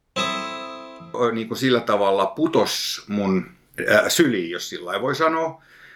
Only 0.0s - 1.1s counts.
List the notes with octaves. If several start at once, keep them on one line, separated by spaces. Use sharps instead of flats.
C4 E4 A4 D#6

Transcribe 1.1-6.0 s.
niin kuin sillä tavalla putos mun äh, syliin, jos sillä voi sanoa,